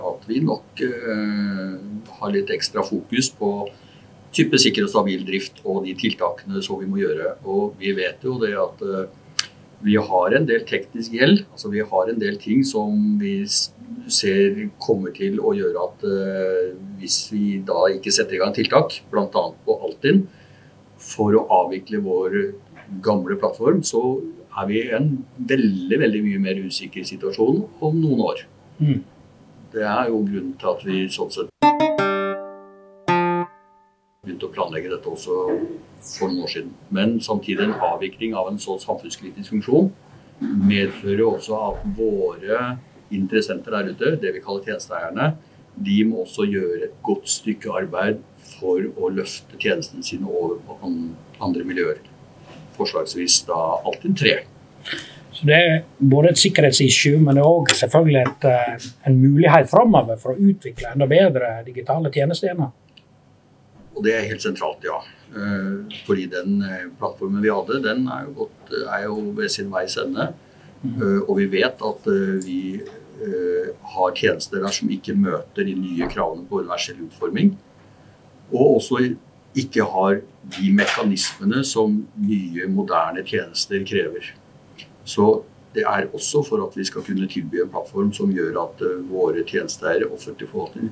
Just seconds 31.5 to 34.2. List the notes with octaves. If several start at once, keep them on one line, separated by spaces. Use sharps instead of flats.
D4
D#4
G3
F3